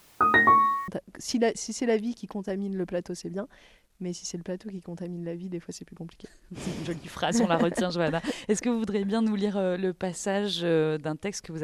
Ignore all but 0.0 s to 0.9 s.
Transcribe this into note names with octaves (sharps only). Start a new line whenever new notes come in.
D#6
A#6
C#6